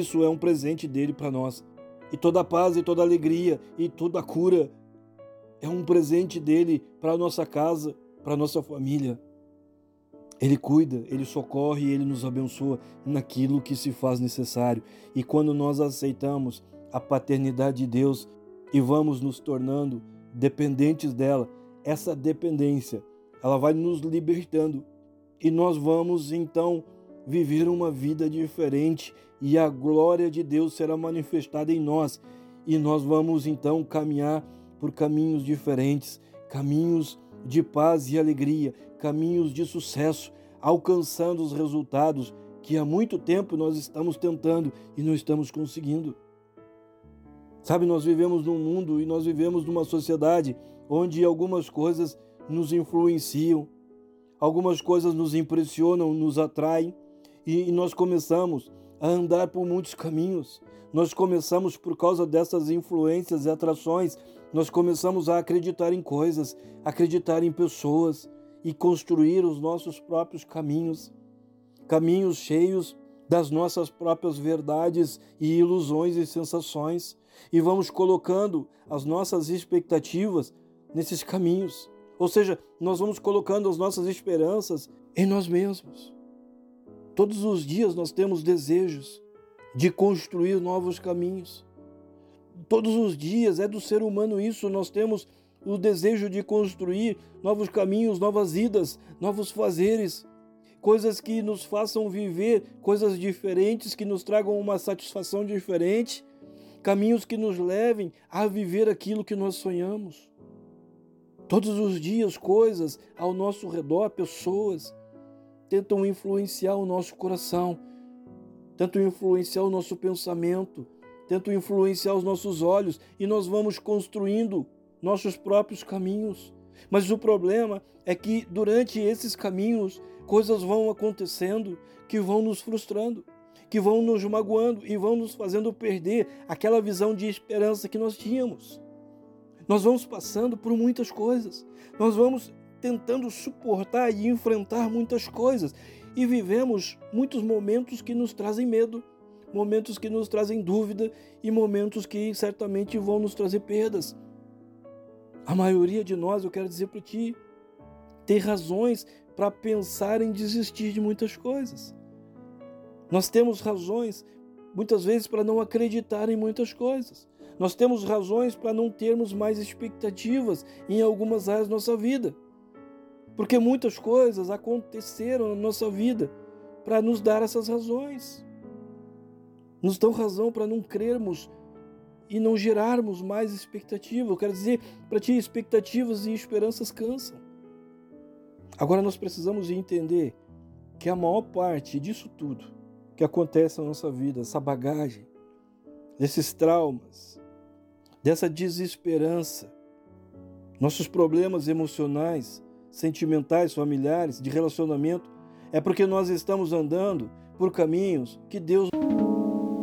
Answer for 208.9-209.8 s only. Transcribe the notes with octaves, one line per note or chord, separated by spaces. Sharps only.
D#4
C#4
A3
G#3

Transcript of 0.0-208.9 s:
isso é um presente dele para nós. E toda a paz e toda a alegria e toda a cura é um presente dele para nossa casa, para nossa família. Ele cuida, ele socorre e ele nos abençoa naquilo que se faz necessário. E quando nós aceitamos a paternidade de Deus e vamos nos tornando dependentes dela, essa dependência, ela vai nos libertando e nós vamos então viver uma vida diferente e a glória de Deus será manifestada em nós e nós vamos então caminhar por caminhos diferentes, caminhos de paz e alegria, caminhos de sucesso, alcançando os resultados que há muito tempo nós estamos tentando e não estamos conseguindo. Sabe, nós vivemos num mundo e nós vivemos numa sociedade onde algumas coisas nos influenciam, algumas coisas nos impressionam, nos atraem e nós começamos a andar por muitos caminhos. Nós começamos, por causa dessas influências e atrações, nós começamos a acreditar em coisas, acreditar em pessoas e construir os nossos próprios caminhos. Caminhos cheios das nossas próprias verdades e ilusões e sensações. E vamos colocando as nossas expectativas nesses caminhos. Ou seja, nós vamos colocando as nossas esperanças em nós mesmos. Todos os dias nós temos desejos de construir novos caminhos. Todos os dias é do ser humano isso, nós temos o desejo de construir novos caminhos, novas idas, novos fazeres, coisas que nos façam viver coisas diferentes, que nos tragam uma satisfação diferente, caminhos que nos levem a viver aquilo que nós sonhamos. Todos os dias, coisas ao nosso redor, pessoas, tentam influenciar o nosso coração, tentam influenciar o nosso pensamento, tentam influenciar os nossos olhos e nós vamos construindo nossos próprios caminhos. Mas o problema é que durante esses caminhos coisas vão acontecendo que vão nos frustrando, que vão nos magoando e vão nos fazendo perder aquela visão de esperança que nós tínhamos. Nós vamos passando por muitas coisas, nós vamos tentando suportar e enfrentar muitas coisas e vivemos muitos momentos que nos trazem medo, momentos que nos trazem dúvida e momentos que certamente vão nos trazer perdas. A maioria de nós, eu quero dizer para ti, tem razões para pensar em desistir de muitas coisas. Nós temos razões muitas vezes para não acreditar em muitas coisas. Nós temos razões para não termos mais expectativas em algumas áreas da nossa vida. Porque muitas coisas aconteceram na nossa vida para nos dar essas razões. Nos dão razão para não crermos e não gerarmos mais expectativa. Eu quero dizer, para ti, expectativas e esperanças cansam. Agora nós precisamos entender que a maior parte disso tudo que acontece na nossa vida, essa bagagem, desses traumas, dessa desesperança, nossos problemas emocionais, sentimentais, familiares, de relacionamento, é porque nós estamos andando por caminhos que Deus